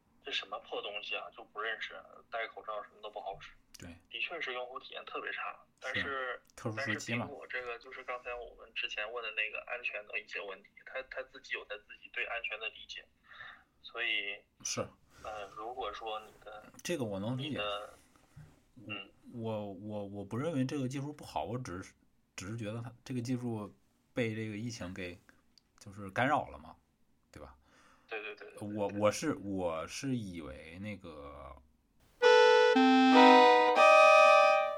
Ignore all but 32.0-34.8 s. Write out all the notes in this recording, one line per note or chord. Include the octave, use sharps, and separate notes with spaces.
A4 B4
C4
D#4 B4 F#5
D5 D#5 G5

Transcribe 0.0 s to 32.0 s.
这什么破东西啊，就不认识，戴口罩什么都不好使。对，的确是用户体验特别差，但是是特殊但是时期嘛苹果这个就是刚才我们之前问的那个安全的一些问题，他他自己有他自己对安全的理解，所以是呃，如果说你的这个我能理解。嗯我我我不认为这个技术不好，我只是只是觉得它这个技术被这个疫情给就是干扰了嘛，对对对对，我我是我是以为那个